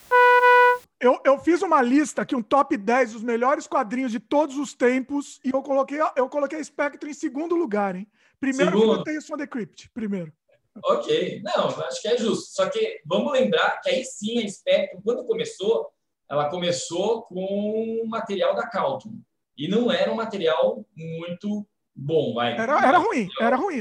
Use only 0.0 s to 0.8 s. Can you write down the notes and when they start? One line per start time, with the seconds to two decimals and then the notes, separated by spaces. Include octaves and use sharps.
0.11 B4
0.41 B4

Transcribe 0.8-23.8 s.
eu, eu fiz uma lista aqui, um top 10 dos melhores quadrinhos de todos os tempos, e eu coloquei, eu coloquei a Spectre em segundo lugar, hein? Primeiro segundo. eu botei o Crypt, primeiro. Ok, não, acho que é justo. Só que vamos lembrar que aí sim a Spectrum, quando começou, ela começou com material da Calton. E não era um material muito bom, vai. Era, era ruim, era ruim.